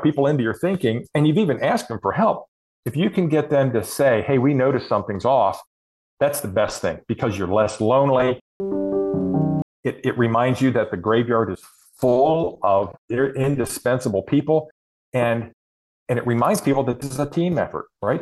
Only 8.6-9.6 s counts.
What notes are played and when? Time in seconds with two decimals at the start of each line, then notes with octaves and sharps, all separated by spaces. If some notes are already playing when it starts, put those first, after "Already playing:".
Already playing: G3
8.71 D4
8.92 G4
9.13 F#2
9.34 D#3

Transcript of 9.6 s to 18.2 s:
It, it reminds you that the graveyard is full of indispensable people. And and it reminds people that this is a team effort, right?